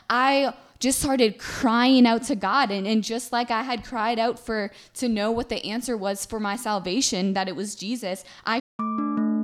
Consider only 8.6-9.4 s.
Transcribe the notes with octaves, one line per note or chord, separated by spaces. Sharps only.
A3 D6
D4
A3